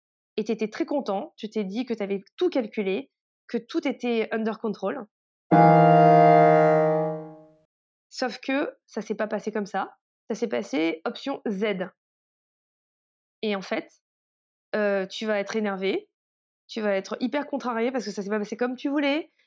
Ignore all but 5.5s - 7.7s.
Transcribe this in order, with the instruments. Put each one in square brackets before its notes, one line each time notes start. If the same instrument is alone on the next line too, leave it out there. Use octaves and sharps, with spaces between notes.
[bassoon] D#3 [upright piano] E3 [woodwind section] F5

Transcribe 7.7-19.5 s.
Sauf que ça s'est pas passé comme ça. Ça s'est passé option Z. Et en fait, euh, tu vas être énervé, tu vas être hyper contrarié parce que ça s'est pas passé comme tu voulais,